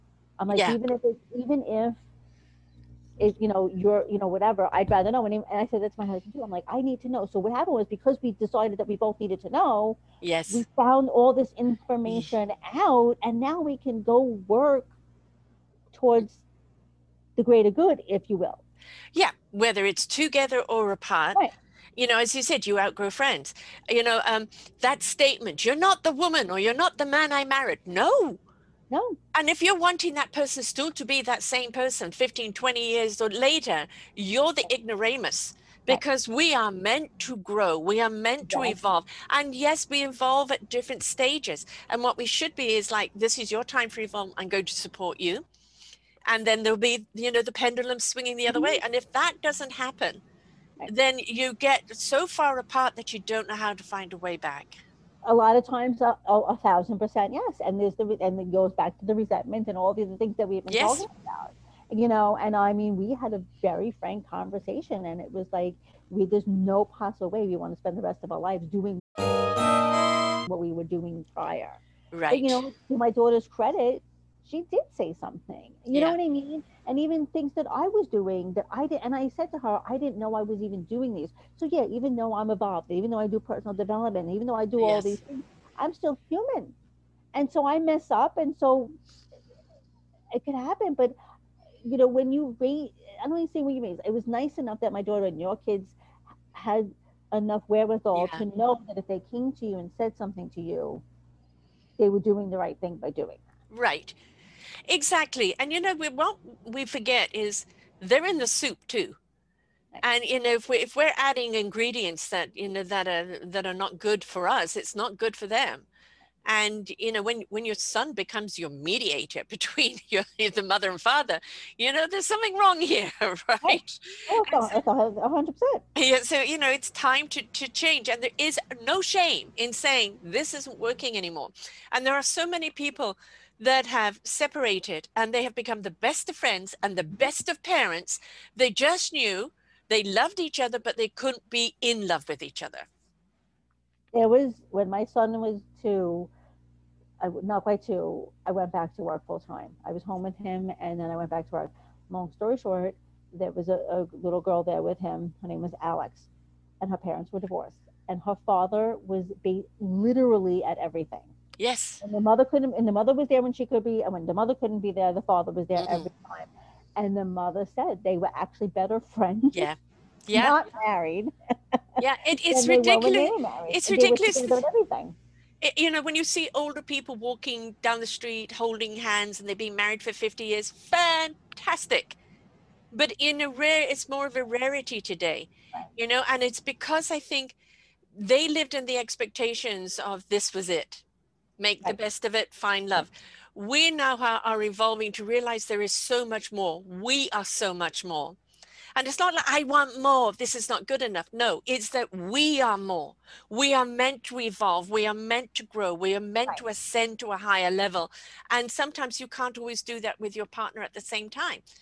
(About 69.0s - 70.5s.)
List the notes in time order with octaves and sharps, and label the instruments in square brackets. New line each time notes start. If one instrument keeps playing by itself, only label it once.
[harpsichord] G2 A#4 F5 [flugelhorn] D#5 [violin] G#5
[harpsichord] A#2 G5 D#6 [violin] D4 D#4 [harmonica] E5
[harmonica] E4 [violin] C6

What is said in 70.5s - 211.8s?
what we were doing prior. But right you know to my daughter's credit she did say something you know what i mean? And even things that i was doing that i did and i said to her i didn't know i was even doing these. So yeah even though i'm evolved even though i do personal development even though i do all these things i'm still human and so i mess up and so it could happen but you know when you raise i don't even say when you raise it was nice enough that my daughter and your kids had enough wherewithal Yeah. to know that if they came to you and said something to you they were doing the right thing by doing that Right. Exactly. And you know, we, what we forget is they're in the soup too. Right. And you know, if we if we're adding ingredients that you know that are that are not good for us, it's not good for them. And you know, when when your son becomes your mediator between your the mother and father, you know, there's something wrong here, oh, right? oh it's a a hundred percent Yeah, so you know it's time to to change, and there is no shame in saying this isn't working anymore. And there are so many people that have separated, and they have become the best of friends and the best of parents. They just knew they loved each other, but they couldn't be in love with each other. there was when my son was two I not quite two i went back to work full time. I was home with him and then i went back to work. Long story short there was a, a little girl there with him. Her name was alex and her parents were divorced. And her father was ba- literally at everything. Yes, and the mother couldn't and the mother was there when she could be and when the mother couldn't be there the father was there Mhm. every time and the mother said they were actually better friends yeah, yeah, not married yeah. It, it's than they were when ridiculous. they were married. It's And ridiculous. everything it- you know, when you see older people walking down the street holding hands and they've been married for 50 years, fantastic. But in a rare, it's more of a rarity today, Right. you know, and it's because I think they lived in the expectations of this was it, make the best of it, find love. We now are, are evolving to realize there is so much more. We are so much more. And it's not like I want more. This is not good enough. No, it's that we are more. We are meant to evolve. We are meant to grow. We are meant Right. to ascend to a higher level. And sometimes you can't always do that with your partner at the same time.